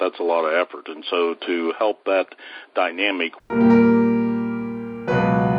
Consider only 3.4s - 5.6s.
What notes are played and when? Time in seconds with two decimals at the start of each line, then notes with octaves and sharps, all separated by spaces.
3.50 A#2 G3 A#3 A#4
3.60 G4
3.70 A#4
5.07 C#2 B2 F#3 B4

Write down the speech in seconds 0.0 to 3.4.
that's a lot of effort. And so to help that dynamic,